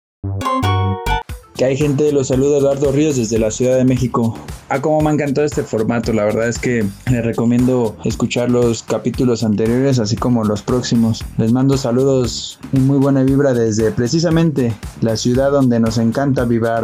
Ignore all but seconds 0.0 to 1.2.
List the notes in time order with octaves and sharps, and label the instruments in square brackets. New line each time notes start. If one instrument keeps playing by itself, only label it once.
[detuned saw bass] G2
[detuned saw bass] C4 [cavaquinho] C#5 C6
[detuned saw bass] G2 [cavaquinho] F#4 A#4 C#6
[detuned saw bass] G1 [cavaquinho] A#4 F#5 A5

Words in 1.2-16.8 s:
Que hay gente, los saluda Eduardo Ríos desde la Ciudad de México. Ah, como me ha encantado este formato, la verdad es que les recomiendo escuchar los capítulos anteriores, así como los próximos. Les mando saludos y muy buena vibra desde precisamente la ciudad donde nos encanta vibrar